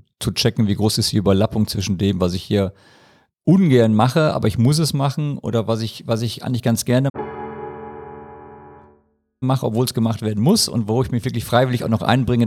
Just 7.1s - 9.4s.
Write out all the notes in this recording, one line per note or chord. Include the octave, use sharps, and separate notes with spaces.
F1 D2 F#4 G#4